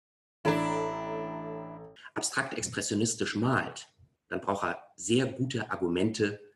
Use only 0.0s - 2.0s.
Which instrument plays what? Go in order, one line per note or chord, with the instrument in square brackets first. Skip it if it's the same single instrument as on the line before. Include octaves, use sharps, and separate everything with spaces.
[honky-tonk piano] A1 A4 A#5 [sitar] D4 E4